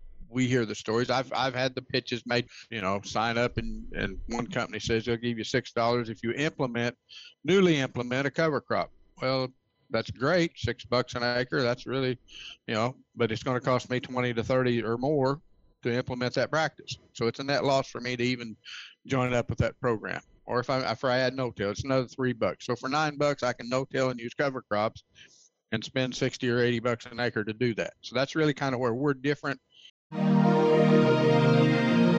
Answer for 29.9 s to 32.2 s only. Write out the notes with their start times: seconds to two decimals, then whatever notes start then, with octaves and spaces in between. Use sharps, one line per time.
30.10 D#3 G3 A#3 D#4
30.39 F4 A#4
30.69 A#4 D#5
30.98 C3 D#3 A#3 A#4 D#5
31.27 C5 F5
31.57 A#4 D#5
31.87 A#2 F3 A#3